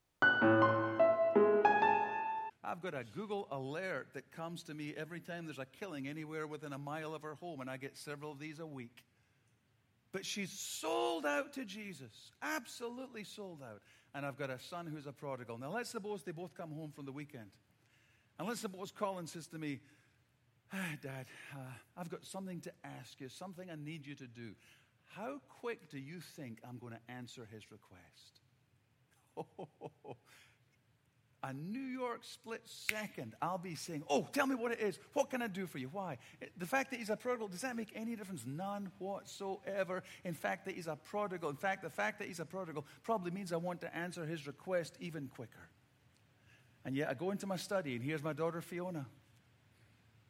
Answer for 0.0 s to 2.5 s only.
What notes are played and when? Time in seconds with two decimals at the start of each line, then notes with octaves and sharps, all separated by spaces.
0.22 F#6
0.42 A2
0.62 C6
0.99 E5
1.36 G#3
1.65 G#5
1.82 A5